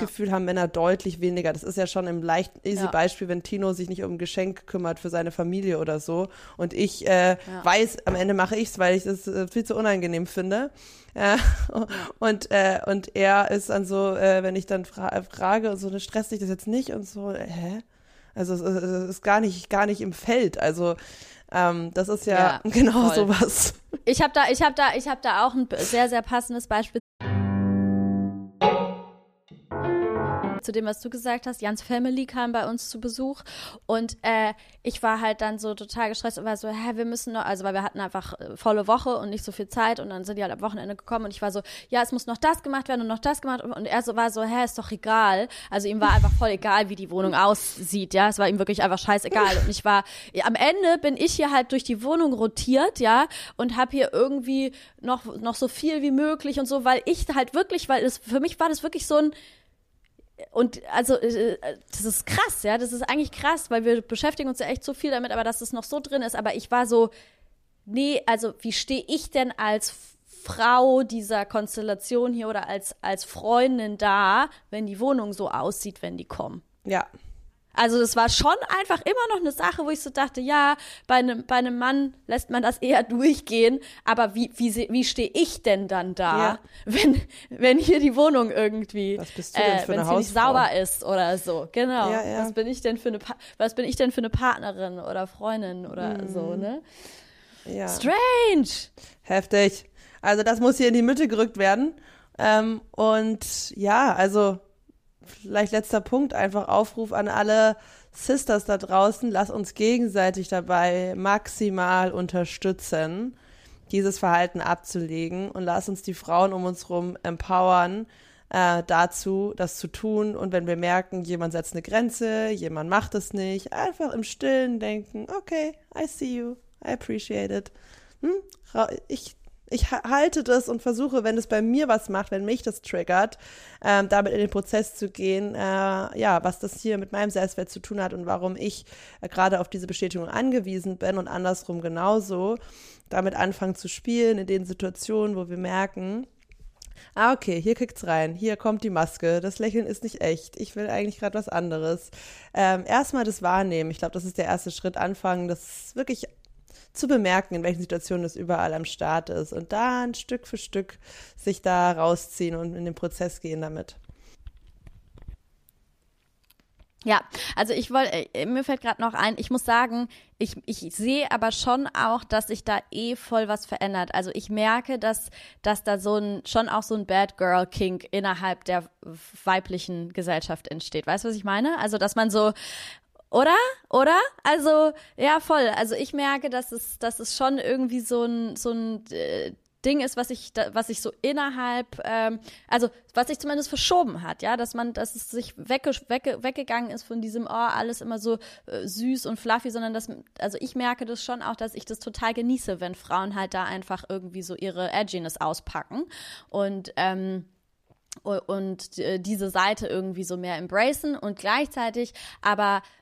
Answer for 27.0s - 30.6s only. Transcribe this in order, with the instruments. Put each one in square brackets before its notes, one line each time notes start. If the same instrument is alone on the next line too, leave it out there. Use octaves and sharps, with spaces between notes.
[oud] G2 B2
[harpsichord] F#3 F#4 G#4 A#4 B4
[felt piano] F#1
F4
A3
F#1
F#2
G3